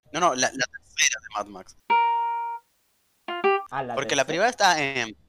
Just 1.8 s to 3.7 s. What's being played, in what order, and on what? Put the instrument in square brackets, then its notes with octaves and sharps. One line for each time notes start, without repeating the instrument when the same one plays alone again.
[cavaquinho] A#4
F4
G4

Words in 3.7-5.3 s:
Ah, la Porque la primera está en.